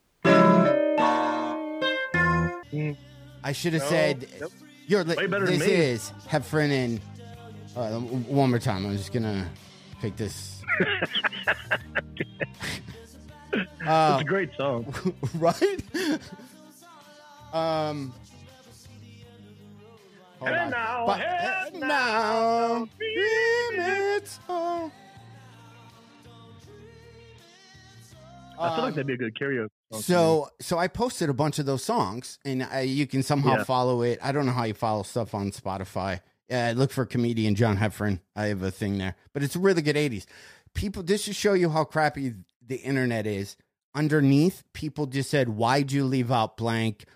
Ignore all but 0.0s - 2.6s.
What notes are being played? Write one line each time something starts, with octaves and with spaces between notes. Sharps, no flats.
C#3 F3 F#3 G#3 E4 G4 C#5 D#5
D#4 D5
A#2 A#3 A5 C#6
C5
E2 F4 A6